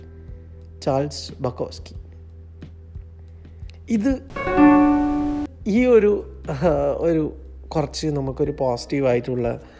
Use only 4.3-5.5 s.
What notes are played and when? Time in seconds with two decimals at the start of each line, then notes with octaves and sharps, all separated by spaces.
4.36 C#5
4.47 F#4
4.57 D4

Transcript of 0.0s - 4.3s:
Charles Bukowski ഇത്